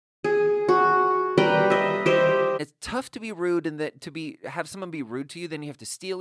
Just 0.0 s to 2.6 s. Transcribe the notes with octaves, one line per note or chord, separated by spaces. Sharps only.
G#4
F#4
G3 B4 G5 A#5
D#5 E5
G4 C5 D#5 E5